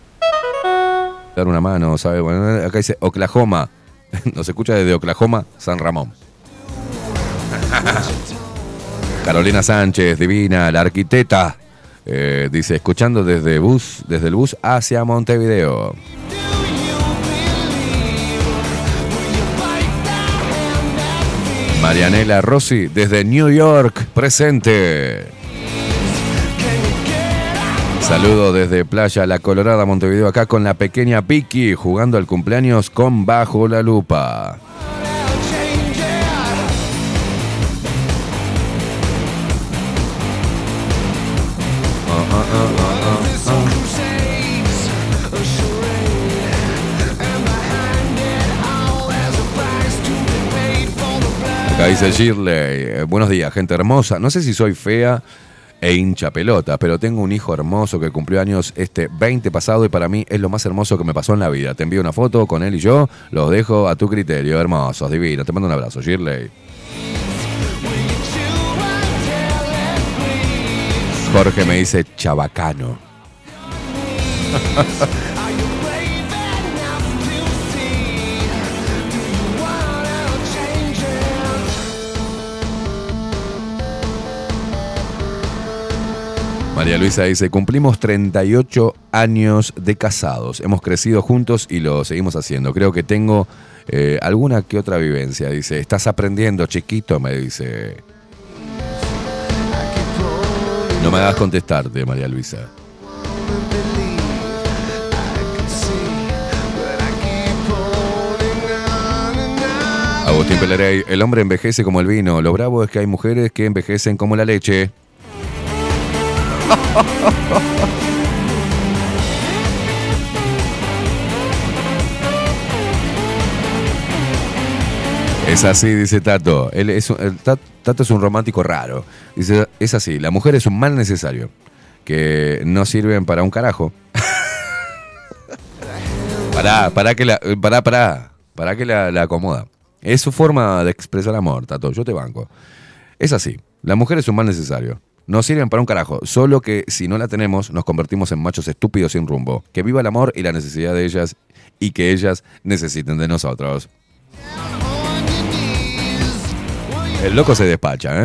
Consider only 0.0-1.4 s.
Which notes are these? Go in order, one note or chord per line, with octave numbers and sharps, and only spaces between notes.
E5
D#5
B4
C#5
F#4